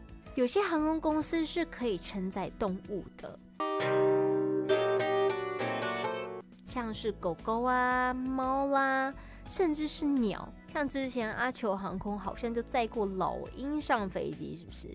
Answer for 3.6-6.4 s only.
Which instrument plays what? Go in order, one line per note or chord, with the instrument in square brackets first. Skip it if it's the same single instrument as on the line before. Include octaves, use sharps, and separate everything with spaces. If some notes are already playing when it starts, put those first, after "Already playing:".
Already playing: [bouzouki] D#4 G4
C3 D#3 G3
A#2 F#3 A3 D#4 G4
D#4 G4
D4 F#4
A#2 F#3 A3 C4 D#4
D4 F#4
A4 C5